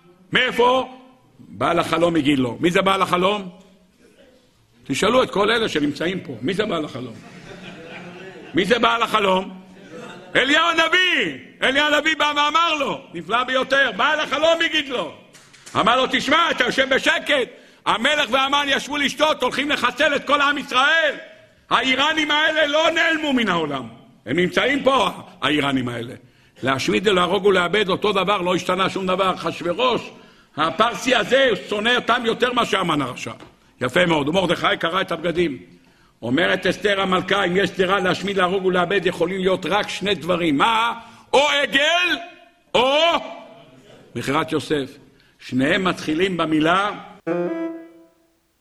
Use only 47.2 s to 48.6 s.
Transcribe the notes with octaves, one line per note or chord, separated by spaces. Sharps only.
E3
F3
E4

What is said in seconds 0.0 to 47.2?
מאיפה? בעל החלום הגיד לו. מי זה בעל החלום? תשאלו את כל אלה שנמצאים פה, מי זה בעל החלום? מי זה בעל החלום? אליהו הנביא! אליהו הנביא בא ואמר לו, נפלא ביותר, בעל החלום הגיד לו. אמר לו, תשמע, אתה יושב בשקט, המלך והמן ישבו לשתות, הולכים לחסל את כל עם ישראל. האיראנים האלה לא נעלמו מן העולם. הם נמצאים פה, האיראנים האלה. להשמיד, להרוג ולאבד, אותו דבר, לא השתנה שום דבר. אחשוורוש, הפרסי הזה, שונא אותם יותר מאשר המן הרשע. יפה מאוד. ומרדכי קרא את הבגדים. אומרת אסתר המלכה, אם יש דירה להשמיד, להרוג ולאבד, יכולים להיות רק שני דברים. מה? או עגל, או מכירת יוסף. שניהם מתחילים במילה